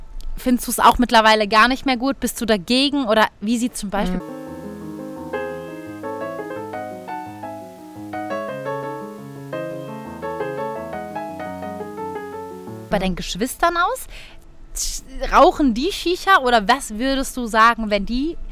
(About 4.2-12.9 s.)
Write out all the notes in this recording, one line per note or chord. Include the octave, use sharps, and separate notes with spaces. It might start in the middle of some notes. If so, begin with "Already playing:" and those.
Already playing: D#3 A4 C#5
C4
E2
G#3
D#3
C4
E2
C4 G#4 C5
E3
D#4
G#2
C4 A4 C#5
E3 C#5 E5
D#4 G#4
C5
G#2 A4
C4 D#5 F#5
F#3
D#4 F#5 A5
G#2
C4 E5 G#5
F#3
D#4
G#2
D#4 D#5 F#5
G#3 C#5 E5
C#3 C5 D#5
C#3 A4 C#5
D#4 A4 C#5
G#3
C#3
C#3
E3 C5 D#5
C#3
A3
E2
E3 A4 C#5
C#3 G#4 C5
A3 A4 C#5
E2 C#5 E5
G#3 D#5 F#5
D#3
E5 G#5
F#2
D#5 F#5
F#2
G#3 D#5 F#5
D#3 G#4
F#2 A4
F#2 G#4
C#4 A4
F#3
A2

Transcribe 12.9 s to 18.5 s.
bei deinen Geschwistern aus? Rauchen die Shisha oder was würdest du sagen, wenn die